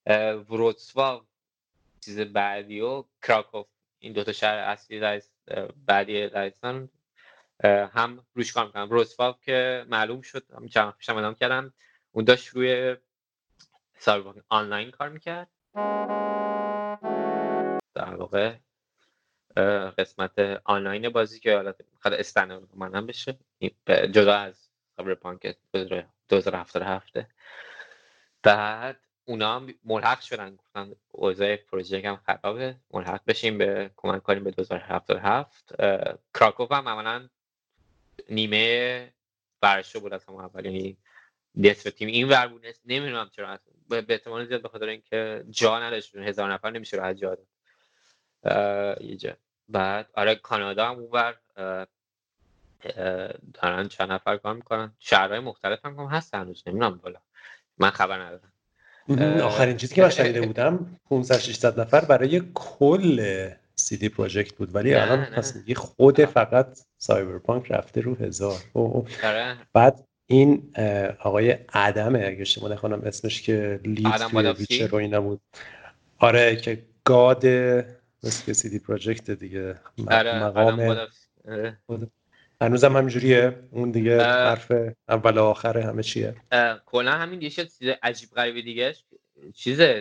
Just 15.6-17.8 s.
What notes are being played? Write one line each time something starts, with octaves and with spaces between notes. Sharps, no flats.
G3 G#3 A#3 C#4 F#4 B4
G#3
E3 G#3 A3 C#4 F#4